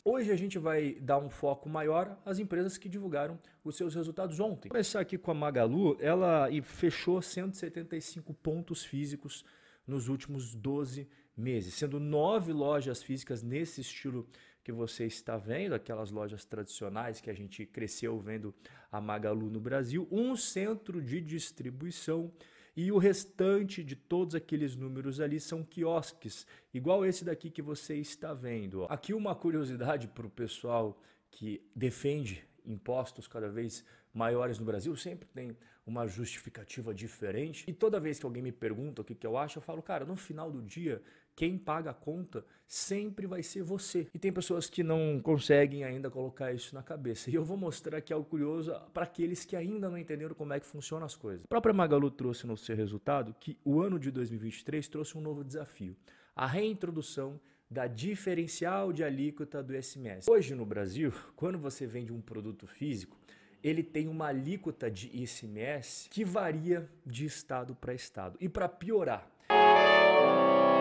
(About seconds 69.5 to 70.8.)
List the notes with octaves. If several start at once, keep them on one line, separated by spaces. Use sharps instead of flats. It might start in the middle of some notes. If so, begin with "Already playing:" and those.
Already playing: A2 F#3 A3 G#4
D5
C3 E3 G3 C#5